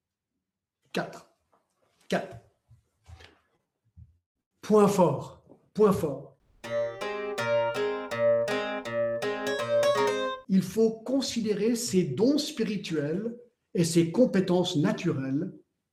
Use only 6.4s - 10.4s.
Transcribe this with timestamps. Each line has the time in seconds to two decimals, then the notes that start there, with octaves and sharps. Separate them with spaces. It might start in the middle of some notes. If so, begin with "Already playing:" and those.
6.64 A#2 G4
7.01 G#3 C4
7.38 A#2 A#4
7.75 G#3 C4
8.11 A#2
8.48 G#3 C4
8.85 A#2
9.22 G#3 C4
9.47 C#5
9.59 A#2 C5
9.83 C#5
9.95 G#3 C4 A#4
10.07 C5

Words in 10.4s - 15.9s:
Il faut considérer ses dons spirituels et ses compétences naturelles